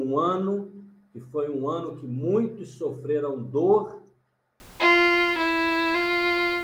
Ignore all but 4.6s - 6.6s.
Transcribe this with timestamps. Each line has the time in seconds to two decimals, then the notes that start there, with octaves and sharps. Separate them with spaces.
4.80 F4
5.37 E4
5.94 F4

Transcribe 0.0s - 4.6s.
um ano que foi um ano que muitos sofreram dor,